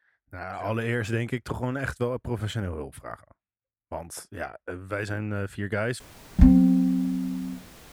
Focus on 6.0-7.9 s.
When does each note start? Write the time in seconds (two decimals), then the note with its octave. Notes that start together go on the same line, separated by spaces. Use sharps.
6.39 F#3 C4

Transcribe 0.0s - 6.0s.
Nou, allereerst denk ik toch gewoon echt wel professioneel hulp vragen. Want ja, eh, wij zijn eh, vier guys.